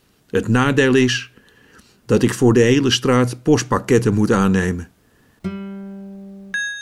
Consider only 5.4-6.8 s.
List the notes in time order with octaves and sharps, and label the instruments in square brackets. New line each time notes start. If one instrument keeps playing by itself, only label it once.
[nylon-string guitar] G3
[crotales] G#6